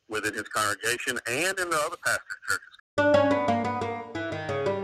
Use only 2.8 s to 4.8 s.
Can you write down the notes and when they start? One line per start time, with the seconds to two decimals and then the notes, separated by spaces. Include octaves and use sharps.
2.98 D4
3.14 C#4
3.31 B3
3.48 A#3
3.65 B3
3.81 A#3
4.15 E3
4.32 D#3
4.49 C#3
4.66 G3